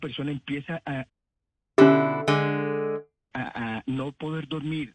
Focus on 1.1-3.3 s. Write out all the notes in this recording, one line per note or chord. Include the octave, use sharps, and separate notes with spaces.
B2 D3 C#4 E4 G4
D3 G#3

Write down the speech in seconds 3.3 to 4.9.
a, no poder dormir,